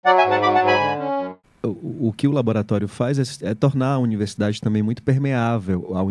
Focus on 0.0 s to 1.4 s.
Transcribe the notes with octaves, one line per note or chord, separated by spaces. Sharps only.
F#3 D5 F#5
E5 G#5
G#2
F#5 A5
F#3 B5 D6
F#5 A5
G#2
G#5 B5
D3
C#4
F#2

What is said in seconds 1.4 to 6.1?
o, o, que o laboratório faz é, é, tornar a universidade também muito permeável ao